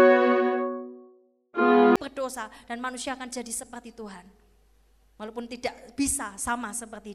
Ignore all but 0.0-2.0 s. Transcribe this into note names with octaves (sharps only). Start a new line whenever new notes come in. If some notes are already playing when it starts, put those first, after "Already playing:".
Already playing: B3 F#4 C#5
G#3 B3 F4 G#4